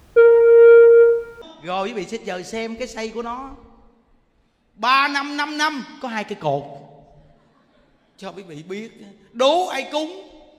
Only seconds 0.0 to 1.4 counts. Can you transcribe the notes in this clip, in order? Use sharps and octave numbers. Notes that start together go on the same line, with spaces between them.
A#4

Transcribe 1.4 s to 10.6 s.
Rồi quý vị sẽ chờ xem cái xây của nó. Ba năm năm năm, có hai cái cột. Cho quý vị biết đố ai cúng?